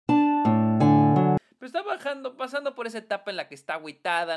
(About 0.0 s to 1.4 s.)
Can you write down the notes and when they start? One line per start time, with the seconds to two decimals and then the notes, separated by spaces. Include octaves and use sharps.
0.09 D4 A5
0.45 A2
0.80 D3 G#5
1.16 F#3